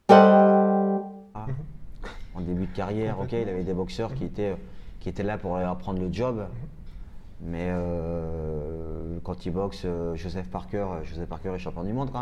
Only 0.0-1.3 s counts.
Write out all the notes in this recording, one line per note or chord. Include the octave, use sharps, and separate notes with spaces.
G3 G4 A4 C5 D#5 F#5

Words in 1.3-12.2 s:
hein. Mhm. En début de carrière, ok, il avait des boxeurs qui étaient, qui étaient là pour apprendre le job. Mhm. Mais euh, quand il boxe, euh, Joseph Parker, Joseph Parker est champion du monde quand